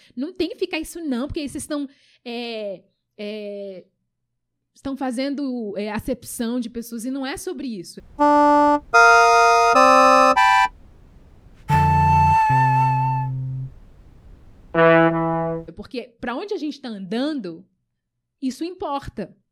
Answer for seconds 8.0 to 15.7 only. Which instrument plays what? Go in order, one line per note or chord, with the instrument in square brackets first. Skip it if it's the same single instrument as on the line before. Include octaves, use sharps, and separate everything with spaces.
[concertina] D4
A#4 F5 D#6
C4 D5 D#6 E6
G5 A5 B5
[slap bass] F2 D3 [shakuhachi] A5
[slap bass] C3
[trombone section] E3
E3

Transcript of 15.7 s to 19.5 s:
É porque para onde a gente está andando, isso importa.